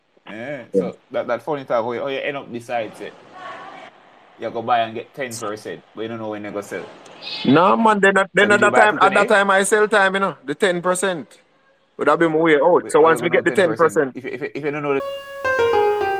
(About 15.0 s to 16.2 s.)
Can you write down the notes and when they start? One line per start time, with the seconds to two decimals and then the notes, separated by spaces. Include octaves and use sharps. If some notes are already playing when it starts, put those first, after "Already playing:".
Already playing: C#5
15.45 C5
15.59 A#4
15.73 G#4
16.01 G4